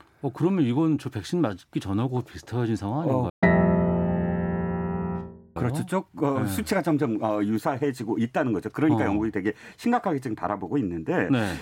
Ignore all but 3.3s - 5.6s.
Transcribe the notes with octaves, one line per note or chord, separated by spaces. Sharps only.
D#1 C2 F2 E5 A#6 B6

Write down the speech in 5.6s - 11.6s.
어, 그렇죠. 쪽, 어, 네. 수치가 점점 어, 유사해지고 있다는 거죠. 그러니까 어. 영국이 되게 심각하게 지금 바라보고 있는데 네.